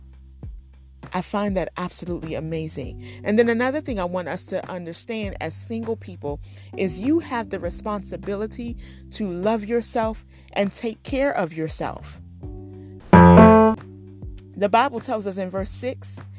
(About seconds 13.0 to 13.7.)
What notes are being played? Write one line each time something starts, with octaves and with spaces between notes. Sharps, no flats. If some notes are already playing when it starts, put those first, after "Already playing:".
F2
A3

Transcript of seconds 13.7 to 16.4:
The Bible tells us in verse 6